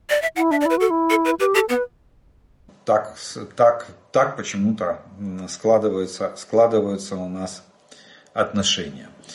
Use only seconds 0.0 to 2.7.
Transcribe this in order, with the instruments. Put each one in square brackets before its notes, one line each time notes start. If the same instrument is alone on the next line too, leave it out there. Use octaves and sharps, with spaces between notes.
[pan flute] D5
E5
[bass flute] E4 [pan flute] F#5
[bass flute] D4 [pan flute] E5
[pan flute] D5
[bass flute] E4 [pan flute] B4
[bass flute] F#4 [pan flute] A4
[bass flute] E4
[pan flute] A4
B4
[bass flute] G4 [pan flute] B4
[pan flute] G4 [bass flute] A4
[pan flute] B3 [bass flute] B4